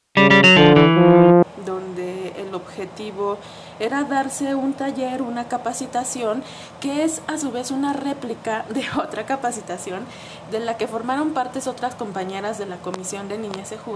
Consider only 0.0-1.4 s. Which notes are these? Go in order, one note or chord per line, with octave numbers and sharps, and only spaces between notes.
C#3 G3
G3
F#3
D3 F3
E3
F3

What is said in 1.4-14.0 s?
donde el objetivo era darse un taller, una capacitación, que es a su vez una réplica de otra capacitación de la que formaron partes otras compañeras de la Comisión de Niñez